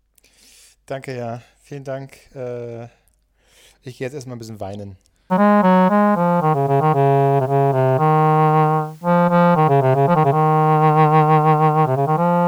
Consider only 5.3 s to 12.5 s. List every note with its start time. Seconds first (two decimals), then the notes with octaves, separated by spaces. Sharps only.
5.31 F#3
5.38 G#3
5.63 F#3
5.90 G#3
6.16 F3
6.42 D#3
6.55 C#3
6.68 C#3
6.81 D#3
6.94 C#3
7.41 C3
7.46 C#3
7.73 C3
7.99 D#3
9.04 F3
9.29 F3
9.56 D#3
9.69 C#3
9.82 C3
9.95 C#3
10.08 F3
10.16 D#3
10.25 C#3
10.32 D#3
11.87 C3
11.96 C#3
12.07 D#3
12.18 F3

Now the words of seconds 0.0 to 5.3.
Danke, ja. Vielen Dank. Äh, ich gehe jetzt erstmal ein bisschen weinen.